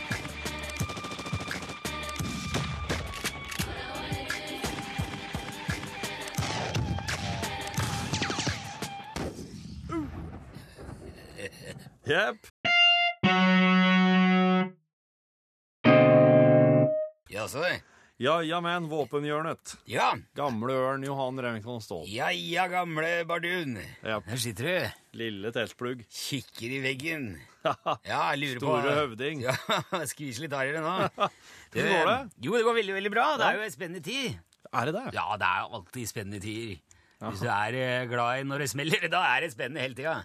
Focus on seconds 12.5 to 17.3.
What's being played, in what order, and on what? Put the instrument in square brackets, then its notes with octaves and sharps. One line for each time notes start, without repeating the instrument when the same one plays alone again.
[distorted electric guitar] F5
F#3 F#4
[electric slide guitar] B2 D3 C4 [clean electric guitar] D#5